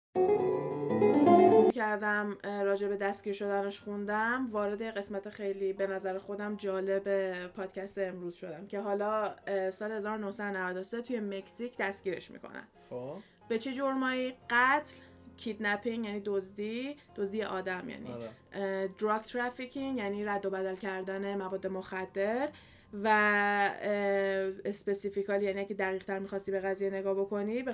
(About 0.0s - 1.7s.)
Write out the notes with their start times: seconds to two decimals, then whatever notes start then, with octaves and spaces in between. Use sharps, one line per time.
0.15 F2 F#4
0.28 G#4
0.34 D3
0.40 B4
0.52 D3
0.71 D3
0.89 A2 B4
1.01 G#4
1.08 C#4
1.14 D4
1.26 G#3 F4
1.38 F#4
1.44 A2
1.52 A4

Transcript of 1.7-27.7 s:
کردم راجع به دستگیر شدنش خوندم وارد قسمت خیلی به نظر خودم جالب پادکست امروز شدم که حالا سال 1993 توی مکزیک دستگیرش می‌کنن. خب. به چه جرمایی قتل kidnapping یعنی دزدی دزدی آدم یعنی drug آره. trafficking یعنی رد و بدل کردن مواد مخدر. و specifically یعنی اگه دقیق تر می‌خواستی به قضیه نگاه بکنی به